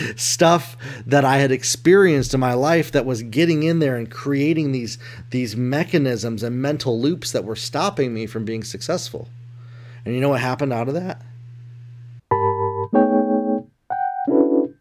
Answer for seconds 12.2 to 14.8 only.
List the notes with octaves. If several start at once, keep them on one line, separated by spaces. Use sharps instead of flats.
G#2 G4 A#4 A5 B5
A3 B3 D#4 G#4 C#5 G5
F#5 G5
C#4 D4 E4 F#4 A4 B4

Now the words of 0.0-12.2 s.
Stuff that I had experienced in my life that was getting in there and creating these these mechanisms and mental loops that were stopping me from being successful. And you know what happened out of that?